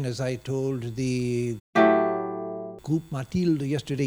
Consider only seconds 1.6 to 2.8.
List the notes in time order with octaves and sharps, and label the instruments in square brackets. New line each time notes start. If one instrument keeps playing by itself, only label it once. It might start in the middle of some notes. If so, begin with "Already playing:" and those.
[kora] A2 F#3 A3 E4 G4